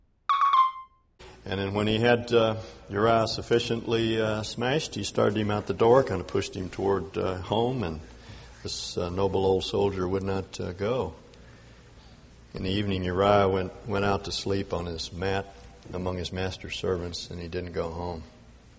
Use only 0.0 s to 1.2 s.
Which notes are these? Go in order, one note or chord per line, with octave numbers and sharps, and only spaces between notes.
C#6
C#6
C6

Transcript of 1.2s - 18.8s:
And then when he had uh, Uriah sufficiently uh, smashed, he started him out the door, kind of pushed him toward uh, home, and this uh, noble old soldier would not uh, go. In the evening, Uriah went, went out to sleep on his mat among his master's servants, and he didn't go home.